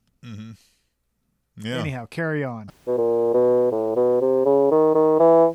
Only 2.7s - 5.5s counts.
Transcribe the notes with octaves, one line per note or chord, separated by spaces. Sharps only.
B2
A#2
B2
A2
B2
C3
C#3
D#3
D#3
E3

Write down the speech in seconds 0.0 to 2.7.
Mm-hmm. Yeah. Anyhow, carry on.